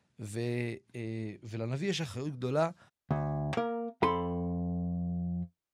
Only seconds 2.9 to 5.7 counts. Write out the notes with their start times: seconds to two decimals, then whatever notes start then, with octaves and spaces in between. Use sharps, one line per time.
3.11 D2
3.57 A#3 A#4
4.02 F2 A4 B5 C6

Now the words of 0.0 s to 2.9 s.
ו, אה, ולנביא יש אחריות גדולה